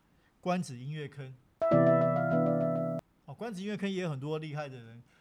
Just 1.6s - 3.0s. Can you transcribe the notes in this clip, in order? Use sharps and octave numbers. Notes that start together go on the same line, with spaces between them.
E5
C3 E3 B3 E4 D5
E5
E5
F5
E3 B3 D4 E5
D5
E5
E5